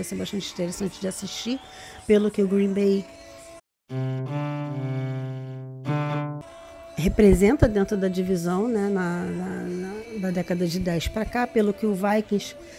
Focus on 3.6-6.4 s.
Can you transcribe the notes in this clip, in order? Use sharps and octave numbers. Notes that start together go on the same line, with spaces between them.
C3
D3
C3
D3